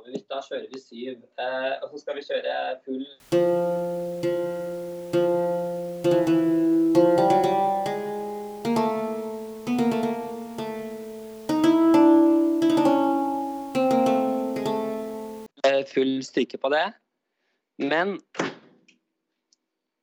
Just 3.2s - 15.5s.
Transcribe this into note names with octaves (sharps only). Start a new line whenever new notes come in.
F3
F3
F3
F3
E3
E3
F3
G3
F#3
G3
G#3
A#3
A3
B3
A#3
A3
A#3
A3
D#4
E4
D4
E4
D#4
D4
C#4
C4
A#3
A3
G#3
A3